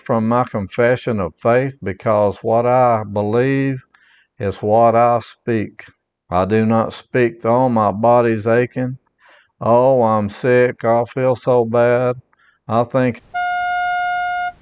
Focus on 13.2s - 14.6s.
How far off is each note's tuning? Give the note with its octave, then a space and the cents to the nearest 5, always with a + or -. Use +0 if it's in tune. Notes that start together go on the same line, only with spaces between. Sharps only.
F5 +40